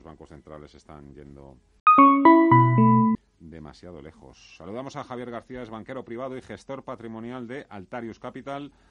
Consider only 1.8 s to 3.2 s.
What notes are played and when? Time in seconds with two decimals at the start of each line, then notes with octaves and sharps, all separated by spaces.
1.87 D#6
1.98 C#4 C#6
2.25 E4 B5
2.51 B2 B5
2.78 A3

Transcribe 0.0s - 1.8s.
bancos centrales están yendo